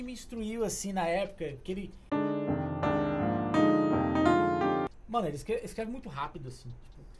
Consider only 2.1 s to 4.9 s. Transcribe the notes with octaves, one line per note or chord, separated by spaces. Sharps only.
D3 G#3 D4 D#4
F2 C3 D#3
C2 C3 D#3 G#3 D4
G#2 F3 A#3
D3 F3 G#3 D#4
F2 C3 G3 A#3
D#4
D3 F3 G#3 F4
D3 F3 C4 D#4 G4